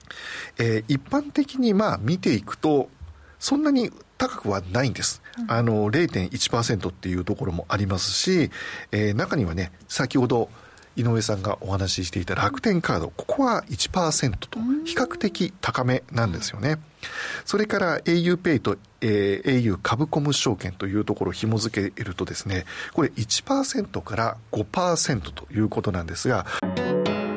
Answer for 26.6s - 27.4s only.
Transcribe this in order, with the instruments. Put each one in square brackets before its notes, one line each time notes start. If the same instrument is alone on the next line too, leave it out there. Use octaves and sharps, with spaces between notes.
[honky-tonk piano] F#2
[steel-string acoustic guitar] B3
[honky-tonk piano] D3 F#3
[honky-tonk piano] B1 [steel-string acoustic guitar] G#3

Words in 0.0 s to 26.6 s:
えー、一般的にまあ見ていくと、そんなに高くはないんです。うん、あの、0.1%っていうところもありますし、えー、中にはね、先ほど 井上さんがお話ししていた楽天カード、ここは1%と比較的高めなんですよね。それから auPay とえー、au 株コム証券というところを紐付けるとですね、これ1%から5%ということなんですが、